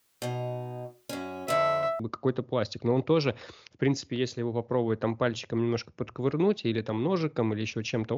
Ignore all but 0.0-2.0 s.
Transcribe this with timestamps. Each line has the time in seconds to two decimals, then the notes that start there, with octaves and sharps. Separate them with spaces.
0.22 B2 D#4
1.09 F#2 C#4
1.48 F2 D3 E5